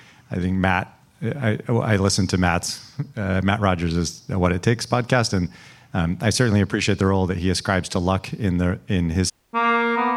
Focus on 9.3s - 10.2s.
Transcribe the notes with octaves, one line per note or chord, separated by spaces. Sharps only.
A#3
B3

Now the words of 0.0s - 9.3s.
I think Matt I, I listened to Matt's uh, Matt Rogers' "What It Takes" podcast, and um, I certainly appreciate the role that he ascribes to luck in the in his